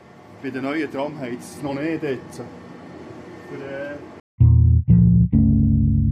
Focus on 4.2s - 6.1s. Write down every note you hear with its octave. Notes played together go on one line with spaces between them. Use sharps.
E2 A#2
E1 C#2 A#2 F3
G1 C#2 A3 C#4